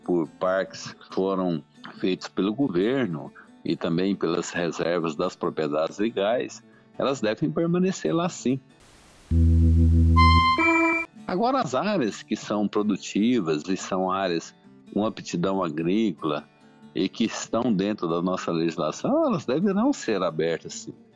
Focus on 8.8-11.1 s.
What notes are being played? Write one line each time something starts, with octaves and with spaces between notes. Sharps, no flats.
E2
C6
E4 D7